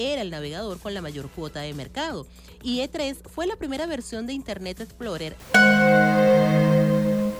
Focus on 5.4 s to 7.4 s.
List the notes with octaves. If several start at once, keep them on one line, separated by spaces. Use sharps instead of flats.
D#3 G#3 C5 F#5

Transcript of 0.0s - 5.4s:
era el navegador con la mayor cuota de mercado. Y E3 fue la primera versión de Internet Explorer